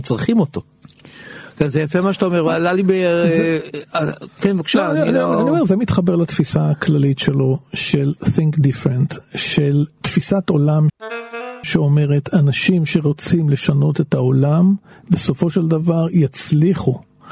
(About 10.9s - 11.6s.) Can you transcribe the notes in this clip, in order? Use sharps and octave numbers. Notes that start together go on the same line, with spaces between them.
A3
A#3
A#3
B3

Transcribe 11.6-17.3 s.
שאומרת, אנשים שרוצים לשנות את העולם, בסופו של דבר יצליחו.